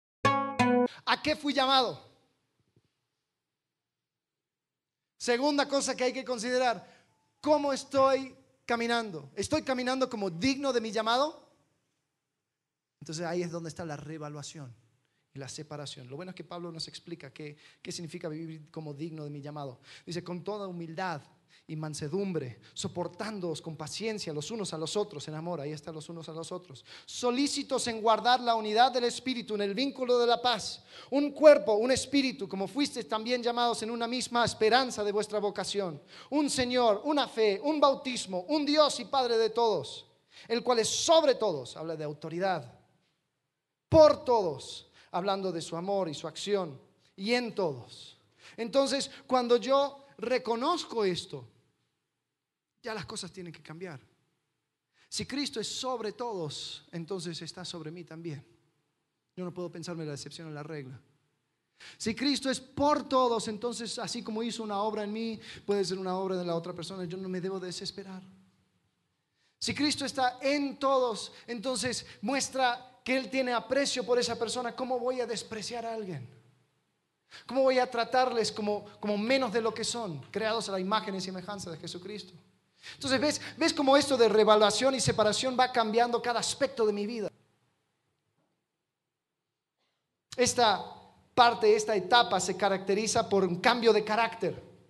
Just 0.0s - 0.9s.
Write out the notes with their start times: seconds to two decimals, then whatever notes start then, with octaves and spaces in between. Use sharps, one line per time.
0.25 C#4
0.59 B3